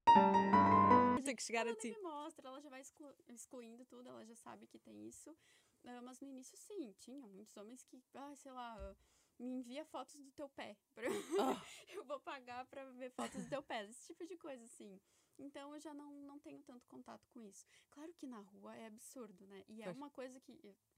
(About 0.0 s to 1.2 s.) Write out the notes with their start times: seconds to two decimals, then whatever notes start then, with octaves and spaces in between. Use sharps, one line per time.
0.07 A#5
0.15 G3 A5
0.34 A#5
0.53 G2 B5
0.66 B5
0.71 C6
0.90 B3 B5